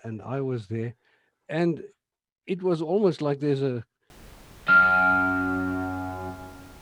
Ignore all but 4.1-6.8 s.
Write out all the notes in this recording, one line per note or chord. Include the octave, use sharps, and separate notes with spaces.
F#2 F6